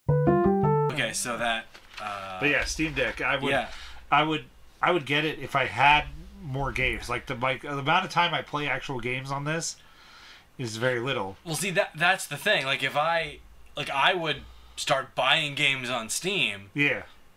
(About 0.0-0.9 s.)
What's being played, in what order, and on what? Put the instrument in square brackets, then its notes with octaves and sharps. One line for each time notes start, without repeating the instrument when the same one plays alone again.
[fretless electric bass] D3 [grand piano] B4
[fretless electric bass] G3 [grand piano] F4
[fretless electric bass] G3 [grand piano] G4
[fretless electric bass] D3 [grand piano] A4